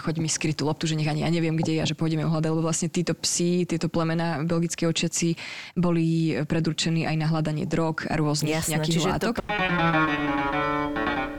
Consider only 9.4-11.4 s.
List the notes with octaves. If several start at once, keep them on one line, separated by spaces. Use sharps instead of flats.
G#3
F#3
F3
E3
D#3
D3
D3
C#3
C#3
D3
A2
A#2
C3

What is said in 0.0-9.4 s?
choď mi skrytú loptu, že nech ani ja neviem, kde je a že pôjdeme ju hľadať, lebo vlastne títo psi, tieto plemena belgické očiaci boli predurčení aj na hľadanie drog a rôznych Jasné, nejakých čiže to látok.